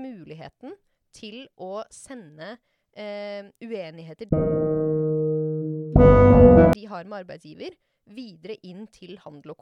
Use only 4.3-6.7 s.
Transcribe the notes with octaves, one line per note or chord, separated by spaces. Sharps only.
D#3
G1 B3
F#1 D2 A#3
E3